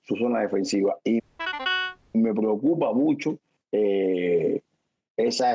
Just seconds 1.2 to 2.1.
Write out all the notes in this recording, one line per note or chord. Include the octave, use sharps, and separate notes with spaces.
E4
F#4
D4
C4
F#4